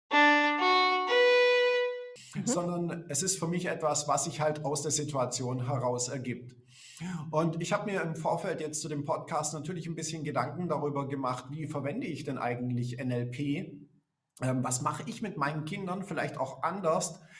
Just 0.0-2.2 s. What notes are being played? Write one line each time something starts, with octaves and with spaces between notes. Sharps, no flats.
D4
F#4
B4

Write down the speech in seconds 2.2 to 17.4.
mhm. sondern es ist für mich etwas, was sich halt aus der Situation heraus ergibt. Und ich habe mir im Vorfeld jetzt zu dem Podcast natürlich ein bisschen Gedanken darüber gemacht, wie verwende ich denn eigentlich NLP? Ähm, was mache ich mit meinen Kindern vielleicht auch anders